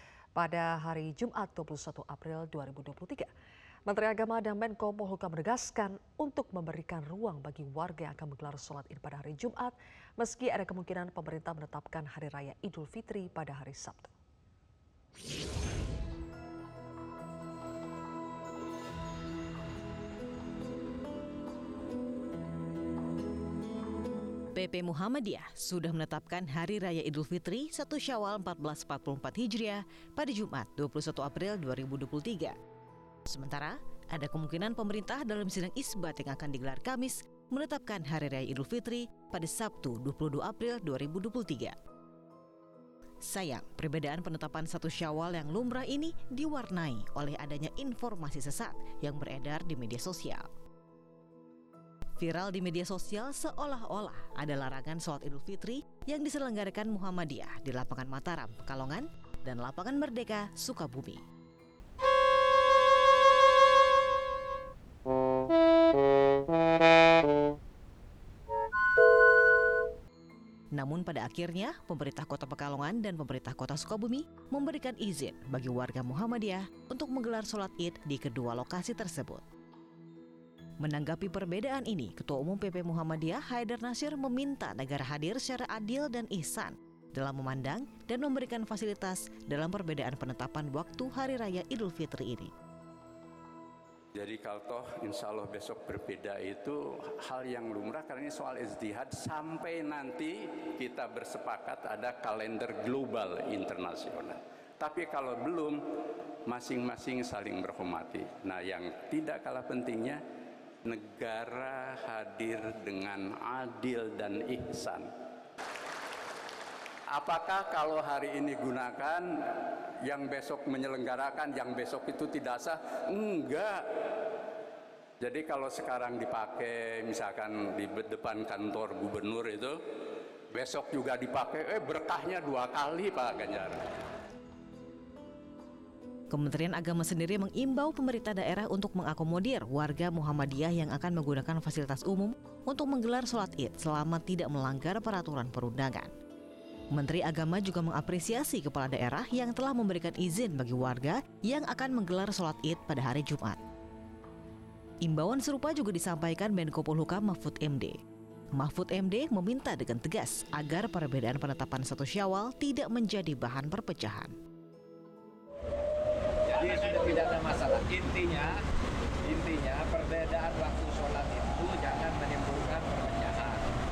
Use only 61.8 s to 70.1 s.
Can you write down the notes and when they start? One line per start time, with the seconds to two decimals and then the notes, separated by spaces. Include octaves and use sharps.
62.00 C5 C#5
65.06 C3
65.49 E4
65.93 C#3
66.48 E3
66.80 E3
67.23 D3
68.48 A4 C#5 A#5
68.72 C6 F#6
68.97 A4 B4 E5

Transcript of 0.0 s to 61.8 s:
pada hari Jumat 21 April 2023. Menteri Agama dan Menko Polhukam menegaskan untuk memberikan ruang bagi warga yang akan menggelar sholat id pada hari Jumat, meski ada kemungkinan pemerintah menetapkan Hari Raya Idul Fitri pada hari Sabtu. PP Muhammadiyah sudah menetapkan Hari Raya Idul Fitri 1 Syawal 1444 Hijriah pada Jumat 21 April 2023. Sementara, ada kemungkinan pemerintah dalam sidang isbat yang akan digelar Kamis menetapkan Hari Raya Idul Fitri pada Sabtu 22 April 2023. Sayang, perbedaan penetapan satu syawal yang lumrah ini diwarnai oleh adanya informasi sesat yang beredar di media sosial. Viral di media sosial seolah-olah ada larangan sholat Idul Fitri yang diselenggarakan Muhammadiyah di lapangan Mataram, Pekalongan, dan lapangan Merdeka, Sukabumi.